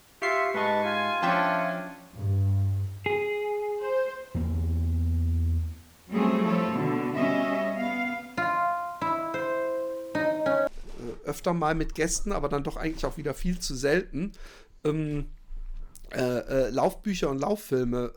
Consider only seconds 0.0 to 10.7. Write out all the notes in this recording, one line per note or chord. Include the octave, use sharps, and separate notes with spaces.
F4 G4 E5 C#6 C7
G#2 B4 D#5 A5 C#6
F4 G#5
F3 C#4 D4 E5 G5 A5
G2
G#4
C5
E2 A#3
F#3 G3 A3 C4 C#4 G#4
F3 E4 A4 C#5
B2 D3
G3 C#4 D#5 E5
B3 F5
F4
E4
C5
D#4
C#4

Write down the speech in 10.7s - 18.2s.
äh, öfter mal mit Gästen, aber dann doch eigentlich auch wieder viel zu selten. Ähm, äh, äh Laufbücher und Lauffilme.